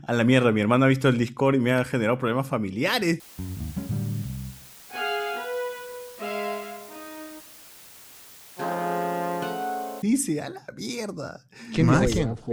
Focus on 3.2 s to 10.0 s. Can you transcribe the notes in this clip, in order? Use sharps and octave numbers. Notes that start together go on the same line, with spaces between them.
F#2
G#1 D#2
F#3 G#3 C#4
A2 D3 F#3 G3
C2
G#4 F5 F#5 G#5
B4
G#3 E5 F5
D#4
C#3 F3 G#3 A3 C4 D#4
A3 F#5